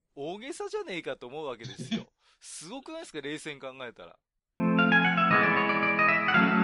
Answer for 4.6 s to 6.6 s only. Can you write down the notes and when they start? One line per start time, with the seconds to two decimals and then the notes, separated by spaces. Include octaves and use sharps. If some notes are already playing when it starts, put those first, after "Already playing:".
Already playing: F3 A3 C4
4.79 F5
4.92 G#5
5.05 F#5
5.17 E5
5.31 E3 G#3 B3 D#5
5.43 D5
5.57 C#5
5.69 D5
5.83 D5
5.99 D#5
6.08 E5
6.28 F#5
6.34 F#3 A3 C#4 F5
6.47 E5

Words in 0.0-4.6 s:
大げさじゃねえかと思うわけですよ。すごくないですか？冷静に考えたら。